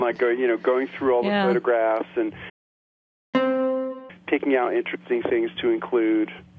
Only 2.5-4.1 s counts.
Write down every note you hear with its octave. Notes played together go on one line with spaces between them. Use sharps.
C4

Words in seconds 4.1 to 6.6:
picking out interesting things to include.